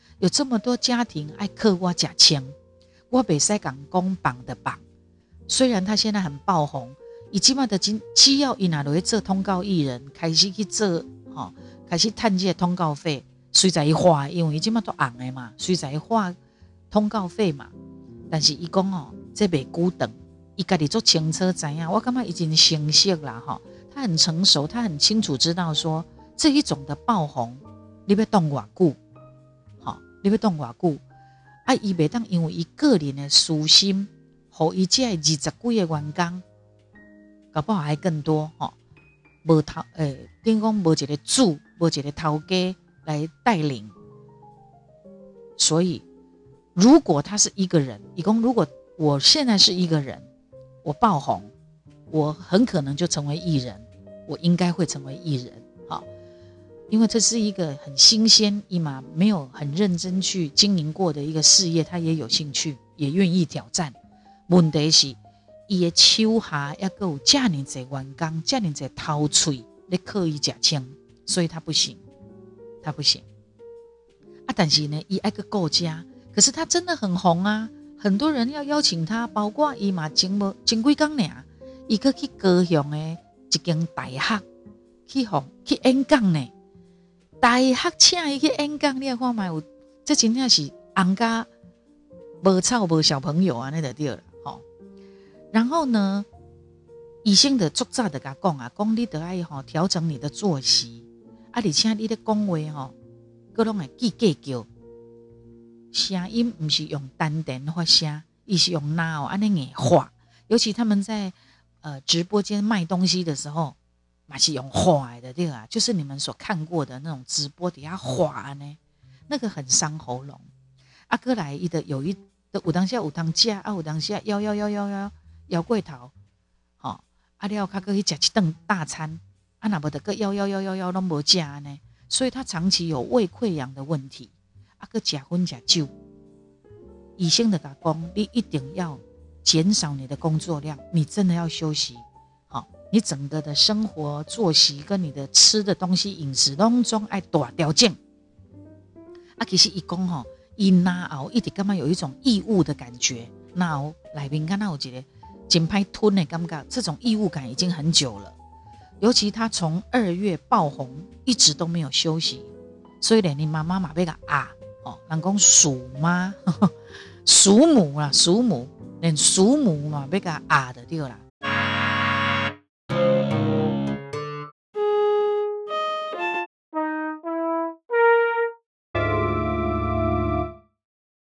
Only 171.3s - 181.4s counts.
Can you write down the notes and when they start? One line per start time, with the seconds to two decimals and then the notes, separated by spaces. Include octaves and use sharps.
171.43 G2 C#3 G#3 A#3 C#5 C#6
172.90 C#2 E3 F3
173.31 D#2 A2 D#3
173.87 C#3
174.13 D3
174.76 G#4
175.69 D#5
176.15 F4 A5
176.74 D#4
177.25 E4
177.92 A#4
178.94 D2 G#2 F4 E5 D6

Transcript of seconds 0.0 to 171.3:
有这么多家庭爱刻我假枪，我袂使讲公榜的榜，虽然他现在很爆红，伊即马的只只要伊若落去做通告艺人，开始去做吼，开始趁即个通告费，随在伊花，因为伊即马都红的嘛，随在伊花通告费嘛。但是伊讲哦，这袂久等，伊家己做清楚知影，我感觉已经成熟啦吼，他很成熟，他很清楚知道说这一种的爆红，你要动偌久，吼，你要动偌久，啊，伊袂当因为伊个人的私心，互伊这二十几个员工，搞不好还更多吼，无头诶，等于讲无一个主，无一个头家来带领，所以。如果他是一个人，一共如果我现在是一个人，我爆红，我很可能就成为艺人，我应该会成为艺人，好，因为这是一个很新鲜、一马没有很认真去经营过的一个事业，他也有兴趣，也愿意挑战。问题是，伊的手下要够遮尼侪员工，遮尼侪偷嘴，你刻意假枪，所以他不行，他不行。啊，但是呢，伊爱个顾家。可是他真的很红啊，很多人要邀请他，包括伊嘛，金无金贵刚呢，伊个去高雄的一间大学去红去演讲呢，大学请伊去演讲，你看嘛有，这真正是红家无臭无小朋友啊，那个对，然后呢，医生的作早的甲讲啊，讲你得爱吼调整你的作息，啊，而且你的讲话吼，各拢会记计较。声音不是用丹田发声，伊是用脑安尼硬话。尤其他们在呃直播间卖东西的时候，嘛是用话的对吧？就是你们所看过的那种直播底下话呢，那个很伤喉咙。阿哥来伊的有一的有当下有当下，啊有当下幺幺幺幺幺摇柜头，好，阿廖卡哥去食一顿大餐，啊那不得个幺幺幺幺幺拢无食呢，所以他长期有胃溃疡的问题。阿个假婚假酒，以性的打工，你一定要减少你的工作量，你真的要休息。好，你整个的生活作息跟你的吃的东西饮食当中爱大条件。啊，其实一讲吼，一拿熬一直干嘛有一种异物的感觉，那我来宾看到我觉得紧拍吞的感觉，这种异物感已经很久了。尤其他从二月爆红，一直都没有休息，所以连你妈妈马贝个啊。哦，人讲属妈，属母啦，属母连属母嘛，要甲压的对啦。